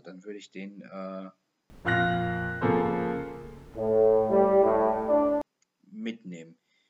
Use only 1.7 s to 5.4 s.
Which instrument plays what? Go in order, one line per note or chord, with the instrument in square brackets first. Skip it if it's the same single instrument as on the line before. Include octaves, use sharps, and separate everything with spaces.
[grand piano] F2 A#2 F5 F6 F#6 A#6
C#3 F3 A#3 G#4 A4 C5
[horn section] A2
G3
A2
D4